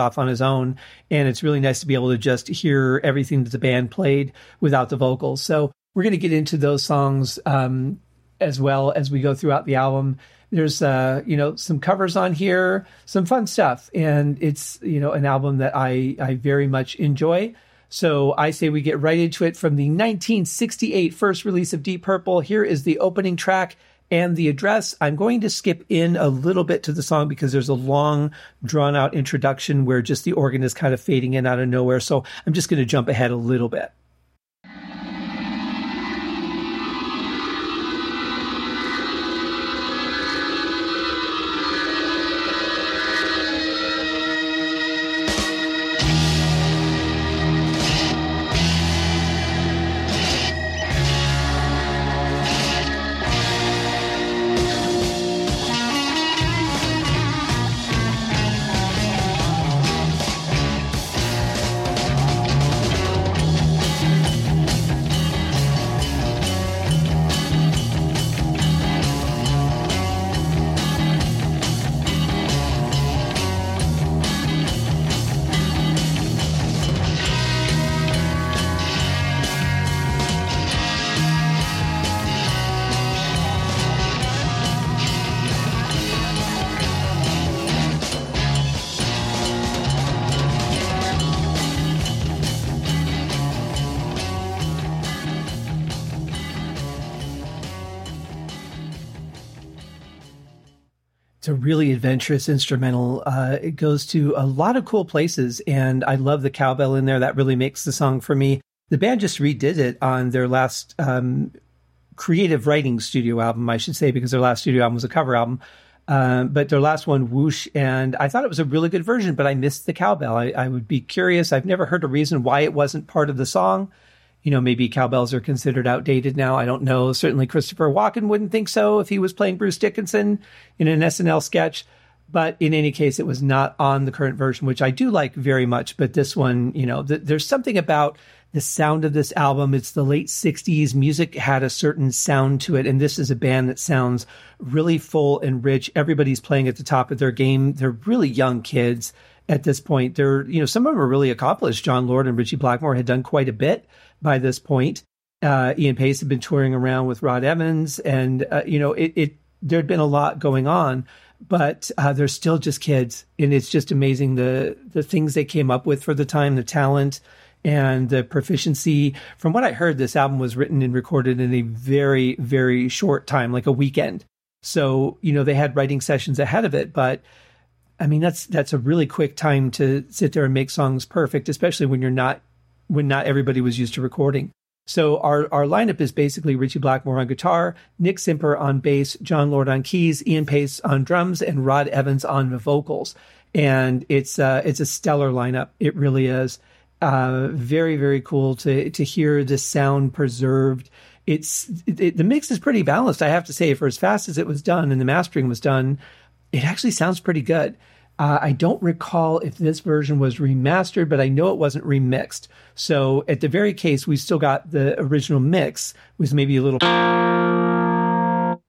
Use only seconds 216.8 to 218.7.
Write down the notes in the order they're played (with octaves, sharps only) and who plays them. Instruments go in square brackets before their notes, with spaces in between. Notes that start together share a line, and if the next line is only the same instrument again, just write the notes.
[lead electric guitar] F3 A#3